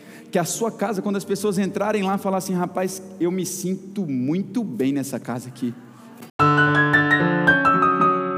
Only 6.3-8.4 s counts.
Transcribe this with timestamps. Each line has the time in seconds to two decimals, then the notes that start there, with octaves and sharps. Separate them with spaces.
6.39 D3 E6
6.57 F#6
6.66 D3
6.75 G#6
6.93 D3 A6
7.11 A#6
7.20 F3
7.47 C#4 G6
7.65 E6
7.74 F#3
7.82 D#6
8.00 F#3 D#6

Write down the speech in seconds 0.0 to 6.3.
Que a sua casa, quando as pessoas entrarem lá, falar assim: rapaz, eu me sinto muito bem nessa casa aqui.